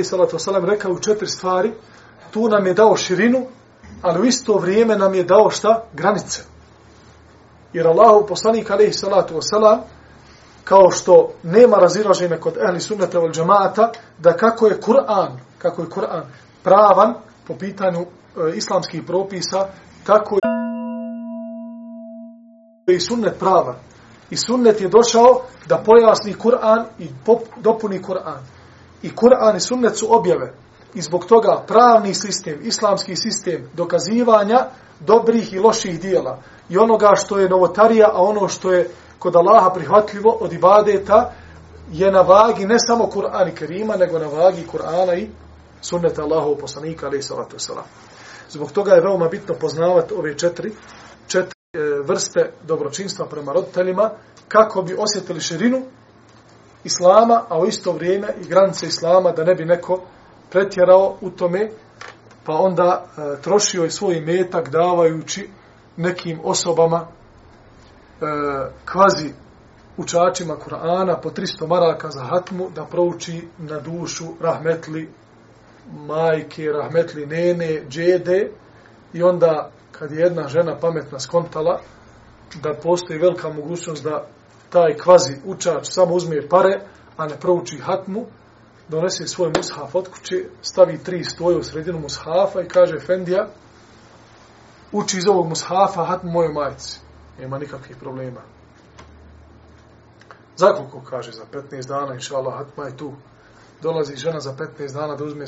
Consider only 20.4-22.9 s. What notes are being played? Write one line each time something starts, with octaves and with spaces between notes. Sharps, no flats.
A#3 E5